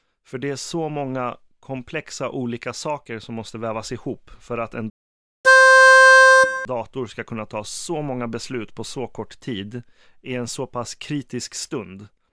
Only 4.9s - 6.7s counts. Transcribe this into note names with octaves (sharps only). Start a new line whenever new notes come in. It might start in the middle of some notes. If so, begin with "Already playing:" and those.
C5